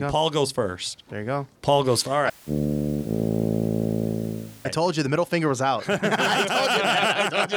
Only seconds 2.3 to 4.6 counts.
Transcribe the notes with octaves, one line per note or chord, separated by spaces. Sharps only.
D2
A1